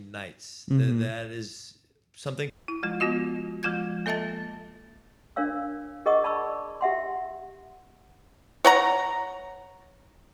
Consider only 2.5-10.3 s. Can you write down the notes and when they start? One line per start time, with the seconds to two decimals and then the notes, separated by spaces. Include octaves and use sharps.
2.68 E4
2.83 F3 G#3 F4
3.00 B3 F4 F#4 D#5
3.63 F3 G#3 F4 G6 G#6
4.06 A#3 A4 D#5 E5 A5 A6
5.36 D4 A#4 C#5 F5 E6
6.06 G#4 A#4 D#5 F#5 C#6 D#6
6.24 D5 A5 B5 C#6 E6
6.81 G4 E5 F#5 C6
8.65 C#5 F#5 A#5